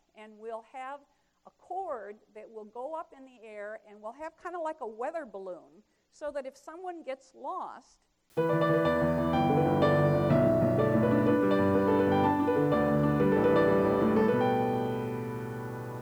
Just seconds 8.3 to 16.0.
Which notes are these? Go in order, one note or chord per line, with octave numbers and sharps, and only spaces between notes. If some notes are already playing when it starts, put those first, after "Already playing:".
E3 B4
D5
E3
D5
E3 B4
E2 D5
E2
E3
G1 G5
D3
B4
G1
D3 D5
G1
G1
B1 E5
B1
B1
A3 D5
A2
B4
D4
D4 B4
G3
D5
G2
G2 B4
A4
D4
B4
G1 G5
D4 A5
D4
B4
D3
D2 D5
D2
D4
G3 B4
A4
A1
B4
E3 D5
G3
A1
A2
G3 A4
B4
B2
G5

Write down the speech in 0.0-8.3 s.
and we'll have a cord that will go up in the air and we'll have kind of like a weather balloon so that if someone gets lost,